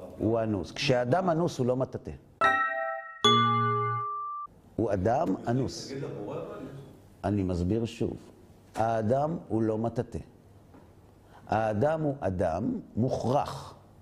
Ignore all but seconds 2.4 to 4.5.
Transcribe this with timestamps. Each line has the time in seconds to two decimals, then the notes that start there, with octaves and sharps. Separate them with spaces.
2.41 E5 G5 E6 A#6
3.24 A#2 G#4 D6 F#6 C7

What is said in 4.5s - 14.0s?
הוא אדם אנוס. אני מסביר שוב. האדם הוא לא מטאטא. האדם הוא אדם מוכרח,